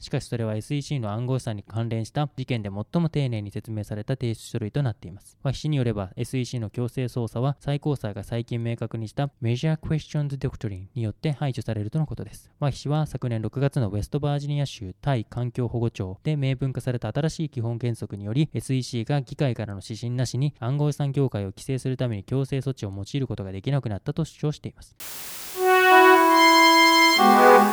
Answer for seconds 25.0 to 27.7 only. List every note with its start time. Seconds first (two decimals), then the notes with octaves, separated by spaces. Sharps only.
25.57 F#4
25.91 E4
26.30 C6
27.18 G#3 B3 F#4 G4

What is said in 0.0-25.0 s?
しかしそれは SEC の暗号資産に関連した事件で最も丁寧に説明された提出書類となっています。和筆によれば SEC の強制捜査は最高裁が最近明確にした Major Questions Doctrine によって排除されるとのことです。和筆は昨年6月のウェストバージニア州対環境保護庁で明文化された新しい基本原則により SEC が議会からの指針なしに暗号資産業界を規制するために強制措置を用いることができなくなったと主張しています。